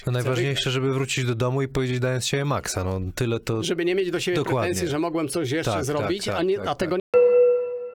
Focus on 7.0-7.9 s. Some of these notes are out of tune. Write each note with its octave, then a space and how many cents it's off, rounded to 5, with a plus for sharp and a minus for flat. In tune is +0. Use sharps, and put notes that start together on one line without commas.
B4 -15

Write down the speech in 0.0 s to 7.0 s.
No Chcę najważniejsze, żeby wrócić do domu i powiedzieć dając siebie maksa. No tyle to... żeby nie mieć do siebie Dokładnie. pretensji, że mogłem coś jeszcze Tak, zrobić, tak, a, tak, nie, tak, a tego tak.